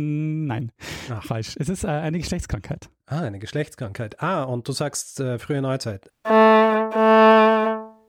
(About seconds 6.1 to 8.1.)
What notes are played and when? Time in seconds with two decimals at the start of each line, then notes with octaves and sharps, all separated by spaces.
6.28 A3
6.95 A3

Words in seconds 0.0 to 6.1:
Nein, Ach. falsch. Es ist äh, eine Geschlechtskrankheit. Ah, eine Geschlechtskrankheit. Ah, und du sagst äh, frühe Neuzeit.